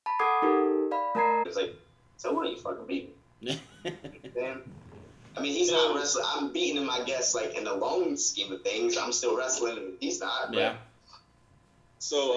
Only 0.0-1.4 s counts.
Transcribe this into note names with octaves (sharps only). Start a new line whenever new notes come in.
A5 B5
A4 F#5 D6 D#6 G#6 C7
D#4 G4 A4 A#4
D5 F5 B5
A3 A#4 A5 A#5 G#6 C7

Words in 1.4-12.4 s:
It's like, so what? You fucking beat me, man. I mean, he's not wrestling. I'm beating him, I guess, like in the long scheme of things. I'm still wrestling, and he's not. But yeah. So,